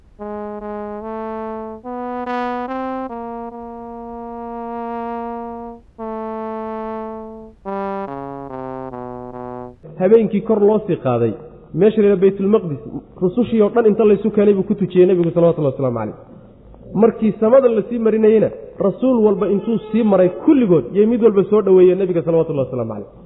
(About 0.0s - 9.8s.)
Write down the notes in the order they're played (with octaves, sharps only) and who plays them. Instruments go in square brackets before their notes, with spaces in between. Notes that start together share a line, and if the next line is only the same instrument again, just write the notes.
[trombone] G#3
G#3
A3
B3
B3
C4
A#3
A#3
A3
G3
C#3
C3
B2
B2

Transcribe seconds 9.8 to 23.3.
habeenkii kor loo sii qaaday meesha la baytulmaqdis rusushii oo dhan inta laysu keenay buu ku tujiyey nebigu salawatullahi waslamu caleyh. Markii samada la sii marinayeyna rasuul walba intuu sii maray kulligood iyo mid walba soo dhoweeye nebiga salawatullahi waslamu caleyh.